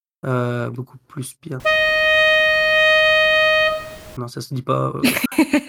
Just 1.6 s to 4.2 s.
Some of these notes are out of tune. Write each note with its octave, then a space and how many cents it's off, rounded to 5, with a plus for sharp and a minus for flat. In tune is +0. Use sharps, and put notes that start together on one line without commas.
D#5 +5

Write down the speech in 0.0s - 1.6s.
euh, beaucoup plus pire.